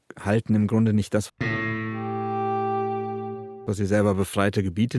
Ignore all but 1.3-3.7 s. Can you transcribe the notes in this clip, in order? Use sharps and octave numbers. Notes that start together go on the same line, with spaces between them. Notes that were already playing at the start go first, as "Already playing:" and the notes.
A2
G4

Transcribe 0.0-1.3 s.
halten im Grunde nicht das,